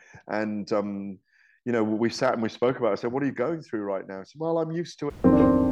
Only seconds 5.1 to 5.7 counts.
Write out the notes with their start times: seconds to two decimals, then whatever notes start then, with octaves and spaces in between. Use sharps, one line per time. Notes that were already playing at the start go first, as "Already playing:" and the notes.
5.24 F2 D#3 C4
5.32 D4
5.40 C4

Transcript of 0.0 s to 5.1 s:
And um, you know, we sat and we spoke about. It. I said, "What are you going through right now?" She said, "Well, I'm used to